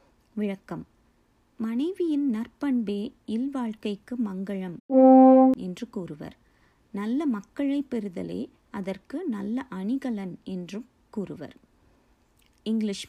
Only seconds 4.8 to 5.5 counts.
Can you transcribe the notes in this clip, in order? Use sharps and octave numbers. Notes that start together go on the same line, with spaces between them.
C4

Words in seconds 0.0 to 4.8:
விளக்கம். மனைவியின் நற்பண்பே இல்வாழ்க்கைக்கு மங்களம்